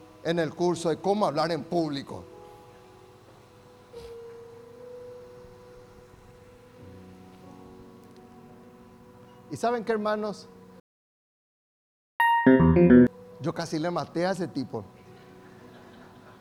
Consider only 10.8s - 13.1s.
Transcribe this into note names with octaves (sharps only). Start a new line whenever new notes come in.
A#5
C3
E2
F3
B2